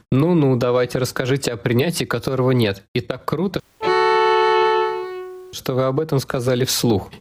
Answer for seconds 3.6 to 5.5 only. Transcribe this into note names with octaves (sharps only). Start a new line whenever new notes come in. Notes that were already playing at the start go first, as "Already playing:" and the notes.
F#4 A4